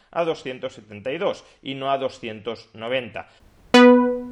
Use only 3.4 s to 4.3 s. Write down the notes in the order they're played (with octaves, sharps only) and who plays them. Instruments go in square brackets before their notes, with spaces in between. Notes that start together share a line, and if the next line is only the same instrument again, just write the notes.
[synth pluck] B3 B4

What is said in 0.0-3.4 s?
a 272 y no a 290.